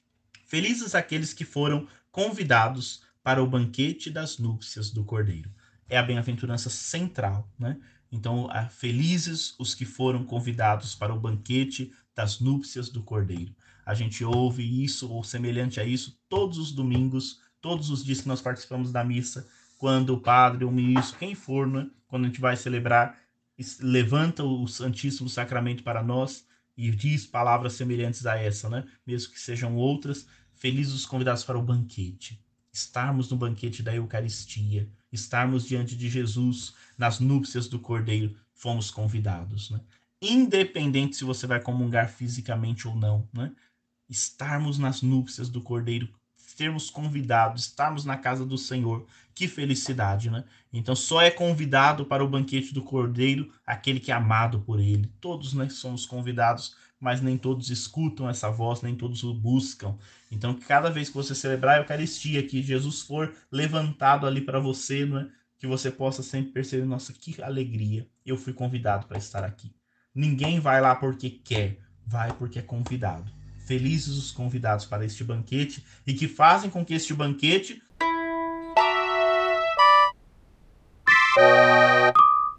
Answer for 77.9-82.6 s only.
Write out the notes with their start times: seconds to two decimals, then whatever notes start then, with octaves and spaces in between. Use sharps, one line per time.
78.01 E4
78.77 F#4 E5 A5 A#5 D6
79.79 D5 B5
81.07 C6 D6 E6 A6 B6
81.37 B2 C#5 D#5 G5
82.15 D6 D#6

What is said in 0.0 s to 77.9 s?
Felizes aqueles que foram convidados para o banquete das núpcias do Cordeiro. É a bem-aventurança central, né? Então, felizes os que foram convidados para o banquete das núpcias do Cordeiro. A gente ouve isso ou semelhante a isso todos os domingos, todos os dias que nós participamos da missa, quando o padre, o ministro, quem for, né? quando a gente vai celebrar levanta o Santíssimo Sacramento para nós e diz palavras semelhantes a essa, né? Mesmo que sejam outras, felizes os convidados para o banquete. Estarmos no banquete da Eucaristia, estarmos diante de Jesus nas núpcias do Cordeiro, fomos convidados, né? Independente se você vai comungar fisicamente ou não, né? Estarmos nas núpcias do Cordeiro sermos convidados, estarmos na casa do Senhor. Que felicidade, né? Então só é convidado para o banquete do Cordeiro aquele que é amado por ele. Todos nós somos convidados, mas nem todos escutam essa voz, nem todos o buscam. Então, cada vez que você celebrar a Eucaristia, que Jesus for levantado ali para você, né? que você possa sempre perceber, nossa, que alegria, eu fui convidado para estar aqui. Ninguém vai lá porque quer, vai porque é convidado. Felizes os convidados para este banquete e que fazem com que este banquete